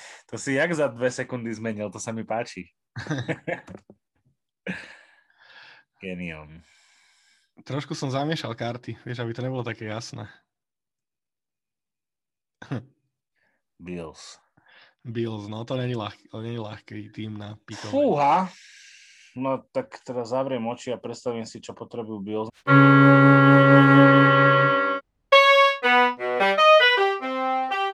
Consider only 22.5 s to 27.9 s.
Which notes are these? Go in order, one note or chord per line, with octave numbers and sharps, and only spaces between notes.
G2 C#3 C#4
C#5
B3
B2
G3
D#5
B4
G4
C4
G4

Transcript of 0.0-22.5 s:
to, si jak za dve sekundy zmenil, to sa mi páči. Kenyon. Trošku som zamiešal karty, vieš, aby to nebolo také jasné. Bills. Bills, no to není, to není ľahký tým na pikovanie. Fúha, no tak teda zavriem oči a predstavím si, čo potrebujú Bills.